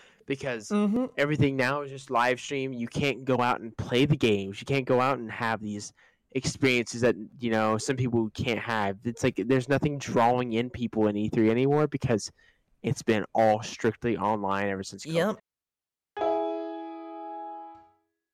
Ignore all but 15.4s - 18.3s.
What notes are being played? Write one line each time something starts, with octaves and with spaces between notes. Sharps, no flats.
E4 G#4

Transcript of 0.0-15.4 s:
because mhm. everything now is just live stream. You can't go out and play the games. You can't go out and have these experiences that you know some people can't have. It's like there's nothing drawing in people in E3 anymore because it's been all strictly online ever since COVID Yep.